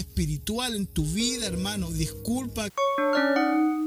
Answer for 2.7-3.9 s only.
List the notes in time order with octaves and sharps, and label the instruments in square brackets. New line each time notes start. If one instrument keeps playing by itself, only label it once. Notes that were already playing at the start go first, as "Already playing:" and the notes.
[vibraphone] C#5 [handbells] C#6
[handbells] D4
C#4 D5 F6
[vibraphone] D#4 [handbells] F#5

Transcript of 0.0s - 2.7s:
espiritual en tu vida, hermano, disculpa